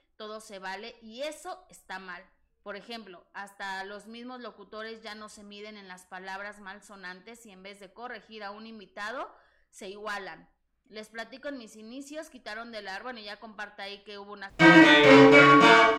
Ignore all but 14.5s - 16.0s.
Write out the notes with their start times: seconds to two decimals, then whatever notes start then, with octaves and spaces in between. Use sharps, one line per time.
14.59 D#3 D#4
14.74 D#4
14.82 D3 D4
15.03 C3 C4
15.32 C#3 C#4
15.60 A2 A3